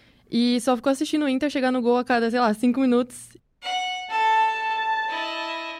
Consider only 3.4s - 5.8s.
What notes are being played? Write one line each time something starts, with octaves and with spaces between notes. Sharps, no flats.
F#5
A4 A5
E4 D#5